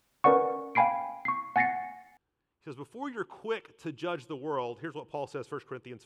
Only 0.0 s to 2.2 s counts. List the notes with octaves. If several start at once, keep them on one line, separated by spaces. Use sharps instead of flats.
C#4 A#4 B4 D5 F#5 C#6
F5 G5 G#5 B5 C7 D7
C#6 C7
F#5 G#5 A6 A#6 C7 C#7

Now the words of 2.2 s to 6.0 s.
He says, Before you're quick to judge the world, here's what Paul says, 1 Corinthians